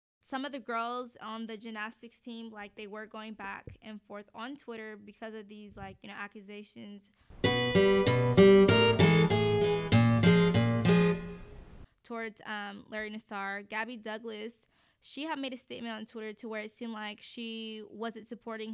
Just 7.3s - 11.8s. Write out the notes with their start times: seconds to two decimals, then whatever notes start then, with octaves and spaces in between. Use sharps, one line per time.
7.44 B2 B4
7.75 G3
8.06 B2
8.37 G3
8.68 A2 A#4
8.99 E3 G#3 A4
9.30 A2 G#4
9.61 E3 G#3
9.92 A#2
10.23 F3 G#3
10.54 A#2
10.85 F3 G#3